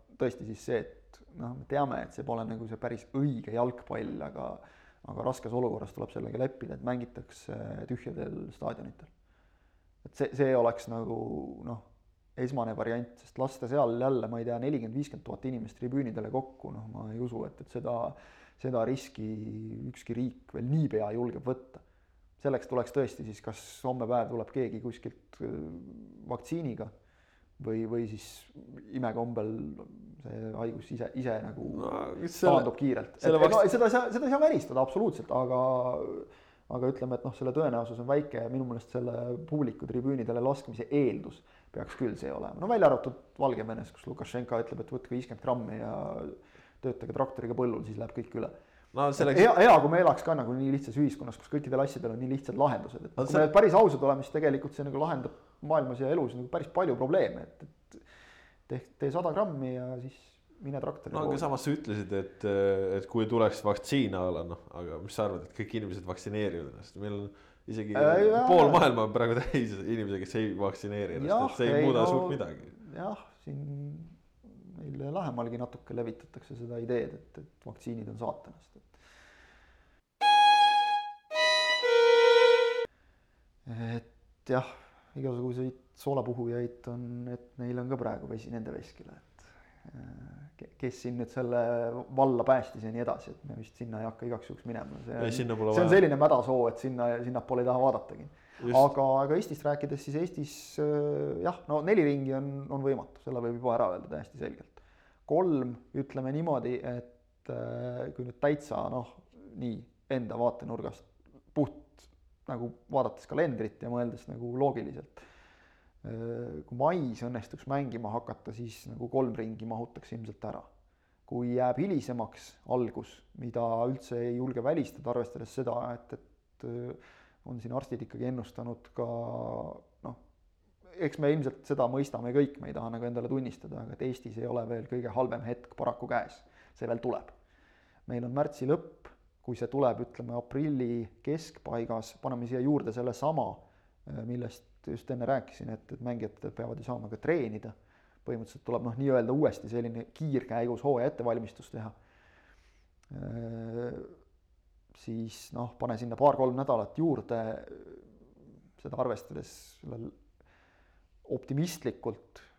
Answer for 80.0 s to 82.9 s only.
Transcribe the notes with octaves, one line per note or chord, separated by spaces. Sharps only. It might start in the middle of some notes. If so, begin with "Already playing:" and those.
G#5
D#5 B5
A#4 B4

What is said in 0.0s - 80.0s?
tõesti siis see, et noh, me teame, et see pole nagu see päris õige jalgpall, aga aga raskes olukorras tuleb sellega leppida, et mängitakse tühjadel staadionitel. et see, see oleks nagu noh, esmane variant, sest lasta seal jälle, ma ei tea, nelikümmend, viiskümmend tuhat inimest tribüünidele kokku, noh, ma ei usu, et, et seda, seda riski ükski riik veel niipea julgeb võtta. Selleks tuleks tõesti siis, kas homme päev tuleb keegi kuskilt äh, vaktsiiniga või, või siis imekombel see haigus ise, ise nagu no, taandub kiirelt. Vast... No, seda ei saa, seda ei saa välistada absoluutselt, aga aga ütleme, et noh, selle tõenäosus on väike ja minu meelest selle publiku tribüünidele laskmise eeldus peaks küll see olema, no välja arvatud Valgevenes, kus Lukašenka ütleb, et võtke viiskümmend grammi ja töötage traktoriga põllul, siis läheb kõik üle no selleks. hea, hea, kui me elaks ka nagu nii lihtsas ühiskonnas, kus kõikidel asjadel on nii lihtsad lahendused, et no, kui see... me päris ausad oleme, siis tegelikult see nagu lahendab maailmas ja elus nagu päris palju probleeme, et, et tee, tee sada grammi ja siis mine traktori. no aga samas sa ütlesid, et, et kui tuleks vaktsiin a la noh, aga mis sa arvad, et kõik inimesed vaktsineerivad ennast, meil on isegi äh, jah, pool maailma on praegu täis inimesi, kes ei vaktsineeri ennast, et see ei, ei muuda no, suurt midagi. jah, siin meil lähemalgi natuke levitatakse seda ideed, et, et vaktsiinid on saatanast, et.